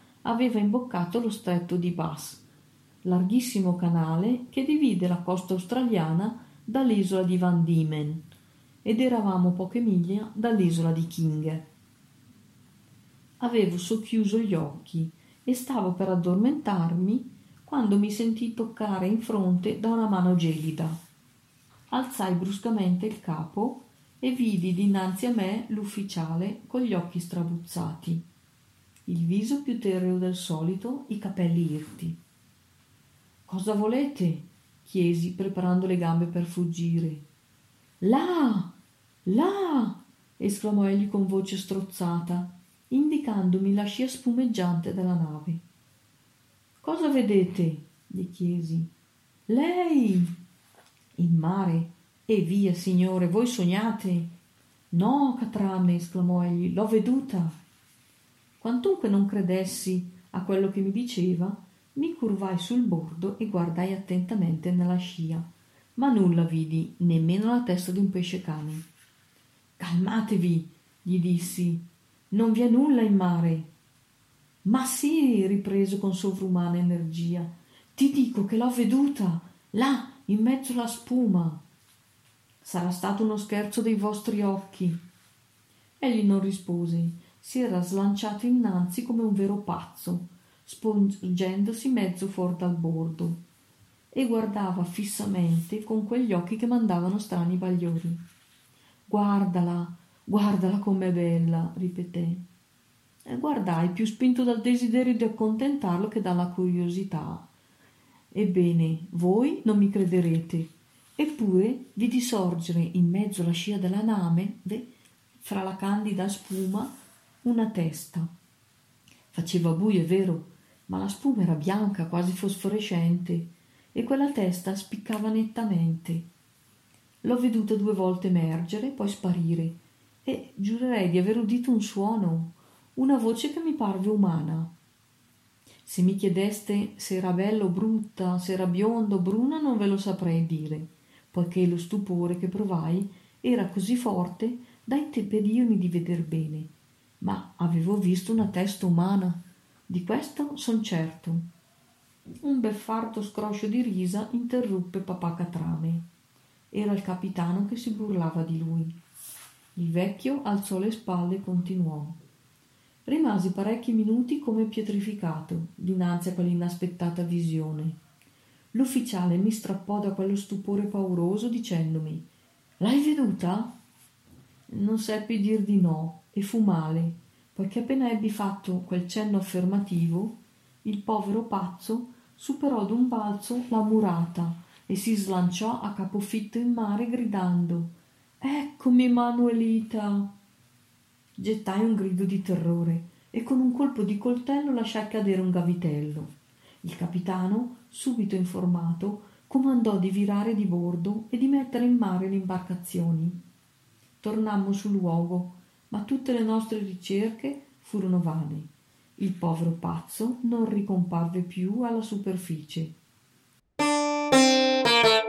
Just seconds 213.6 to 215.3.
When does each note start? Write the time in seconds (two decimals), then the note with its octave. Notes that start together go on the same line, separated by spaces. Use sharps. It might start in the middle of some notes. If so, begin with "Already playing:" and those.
213.79 D4
214.32 C4
214.85 A#3
215.03 A3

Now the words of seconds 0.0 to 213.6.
aveva imboccato lo stretto di Bass, larghissimo canale che divide la costa australiana dall'isola di Van Diemen, ed eravamo poche miglia dall'isola di King avevo socchiuso gli occhi e stavo per addormentarmi quando mi sentii toccare in fronte da una mano gelida. Alzai bruscamente il capo e vidi dinanzi a me l'ufficiale con gli occhi strabuzzati, il viso più terreo del solito, i capelli irti. Cosa volete? chiesi, preparando le gambe per fuggire. Là! Là! esclamò egli con voce strozzata indicandomi la scia spumeggiante della nave. Cosa vedete? gli chiesi. Lei! Il mare. E via, signore, voi sognate. No, catrame, esclamò egli, l'ho veduta. Quantunque non credessi a quello che mi diceva, mi curvai sul bordo e guardai attentamente nella scia, ma nulla vidi, nemmeno la testa di un pesce cane. Calmatevi, gli dissi, non vi è nulla in mare. Ma sì, ripreso con sovrumana energia, ti dico che l'ho veduta, là, in mezzo alla spuma. Sarà stato uno scherzo dei vostri occhi. Egli non rispose, si era slanciato innanzi come un vero pazzo, spongendosi mezzo fuori dal bordo, e guardava fissamente con quegli occhi che mandavano strani bagliori. Guardala, Guardala com'è bella, ripeté. E guardai, più spinto dal desiderio di accontentarlo che dalla curiosità. Ebbene, voi non mi crederete, eppure vidi sorgere in mezzo alla scia della nave, fra la candida spuma, una testa. Faceva buio, è vero, ma la spuma era bianca, quasi fosforescente, e quella testa spiccava nettamente. L'ho veduta due volte emergere, poi sparire, e giurerei di aver udito un suono, una voce che mi parve umana. Se mi chiedeste se era bella o brutta, se era bionda o bruna, non ve lo saprei dire, poiché lo stupore che provai era così forte da impedirmi di veder bene. Ma avevo visto una testa umana, di questo son certo. Un beffardo scroscio di risa interruppe papà Catrame. Era il capitano che si burlava di lui. Il vecchio alzò le spalle e continuò. Rimasi parecchi minuti come pietrificato dinanzi a quell'inaspettata visione. L'ufficiale mi strappò da quello stupore pauroso dicendomi L'hai veduta? Non seppi dir di no e fu male, poiché appena ebbi fatto quel cenno affermativo, il povero pazzo superò d'un balzo la murata e si slanciò a capofitto in mare gridando Eccomi, Manuelita! Gettai un grido di terrore e con un colpo di coltello lasciai cadere un gavitello. Il capitano, subito informato, comandò di virare di bordo e di mettere in mare le imbarcazioni. Tornammo sul luogo, ma tutte le nostre ricerche furono vane. Il povero pazzo non ricomparve più alla superficie.